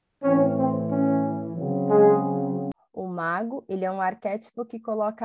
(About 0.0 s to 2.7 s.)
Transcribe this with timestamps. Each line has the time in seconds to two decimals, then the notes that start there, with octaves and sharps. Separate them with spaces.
0.23 A2 E3 C4 C#4
0.56 C4
0.89 C#4
1.55 C#3 F#3 C4
1.87 G#3 G#4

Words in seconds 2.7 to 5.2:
O mago, ele é um arquétipo que coloca